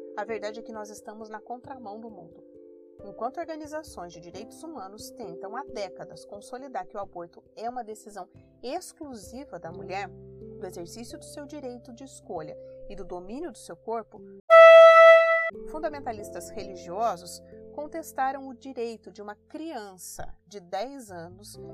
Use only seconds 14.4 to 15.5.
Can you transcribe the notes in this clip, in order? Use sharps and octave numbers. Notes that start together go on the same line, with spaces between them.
E5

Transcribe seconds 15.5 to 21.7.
fundamentalistas religiosos contestaram o direito de uma criança de 10 anos,